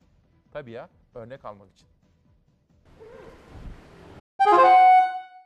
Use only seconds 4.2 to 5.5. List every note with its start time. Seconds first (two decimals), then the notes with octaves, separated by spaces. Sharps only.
4.40 G5
4.46 G#4
4.52 F4
4.58 C5
4.64 F#5